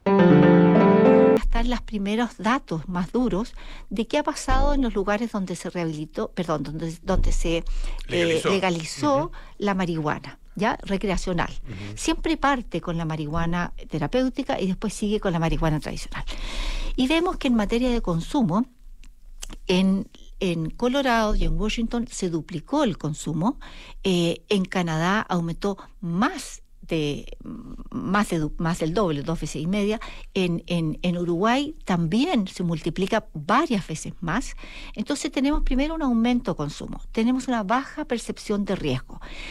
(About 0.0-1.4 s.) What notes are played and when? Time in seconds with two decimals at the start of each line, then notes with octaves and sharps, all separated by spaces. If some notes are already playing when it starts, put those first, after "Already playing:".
0.06 G3
0.19 F3
0.30 D3
0.43 F3
0.75 A3
0.80 G3
1.05 C4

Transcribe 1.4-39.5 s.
estar los primeros datos más duros de qué ha pasado en los lugares donde se rehabilitó, perdón, donde, donde se eh, Legalizó. la marihuana. ya recreacional. Siempre parte con la marihuana terapéutica y después sigue con la marihuana tradicional. Y vemos que en materia de consumo, en, en Colorado y en Washington se duplicó el consumo, eh, en Canadá aumentó más de más, de, más del doble, dos veces y media. En, en, en Uruguay también se multiplica varias veces más. Entonces tenemos primero un aumento de consumo, tenemos una baja percepción de riesgo,